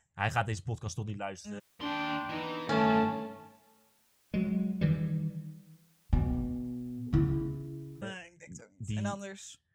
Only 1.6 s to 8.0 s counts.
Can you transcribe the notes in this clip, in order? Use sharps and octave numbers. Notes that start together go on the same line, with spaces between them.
D#2 D4 G5 C6
E3 B3 D#4
G2 D#3 A3 C#4 A5
F#3 G#3
D#3 E3 G3
B2
C#3 E4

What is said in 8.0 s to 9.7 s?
Nee, ik denk het ook niet. die- En anders...